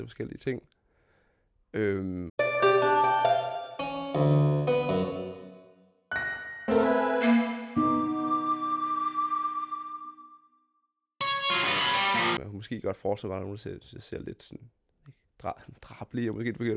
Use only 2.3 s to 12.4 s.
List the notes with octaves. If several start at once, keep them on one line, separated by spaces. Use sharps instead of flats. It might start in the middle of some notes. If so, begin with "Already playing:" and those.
D5
G4
D4
G5
F5
C#4
D2
B3
F#2
F#6 A#6
A3 B3 C4 A4 A#4
B4 E5 G#5
A#3
B3 D#4 D6
C#5
F#3 F4
G2 B3
C#5 B5
G3
A#2 F3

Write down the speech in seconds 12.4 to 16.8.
jeg kunne måske godt forestille mig, at nogen ser, ser lidt sådan dra- drabelig, og måske ikke forkert,